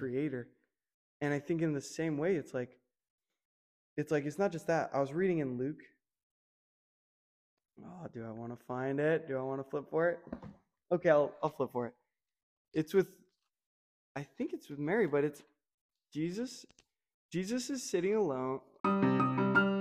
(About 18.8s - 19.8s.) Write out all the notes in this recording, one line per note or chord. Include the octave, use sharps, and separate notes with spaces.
G3 D#6
C3
C3 D#6
G3
G3 F6